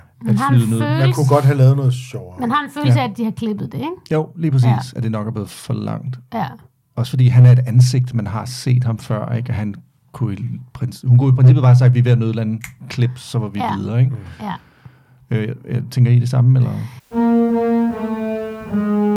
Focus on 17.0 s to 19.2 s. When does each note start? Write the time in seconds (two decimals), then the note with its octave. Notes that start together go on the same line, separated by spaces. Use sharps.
17.14 A#3
17.53 A#3
17.93 A3
18.71 G#3